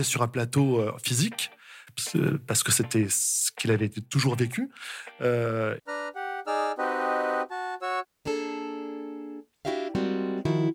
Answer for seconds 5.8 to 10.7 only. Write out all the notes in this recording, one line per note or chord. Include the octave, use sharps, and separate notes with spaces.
D4 B4 A#5 F6
G4 F#5
D#4 G#4 D5 E6 F6
C4 D#4 F#4 G4 B4 D#5
F#4 A5
F#4 C#5 E6
A#3 D4 G#4 A4
D4 E4 F#4 G4 E5 F5
G3 G#3 A#3 C4 F#4
D#3 F3 E4 F#4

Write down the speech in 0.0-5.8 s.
sur un plateau euh, physique. Parce que- c'était ce qu'il avait toujours vécu, euh,